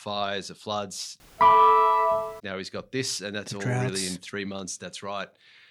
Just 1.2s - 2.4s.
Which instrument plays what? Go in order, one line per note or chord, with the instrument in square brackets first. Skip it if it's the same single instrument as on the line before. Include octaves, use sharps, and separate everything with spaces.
[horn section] A4 E5 [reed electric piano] B5 D6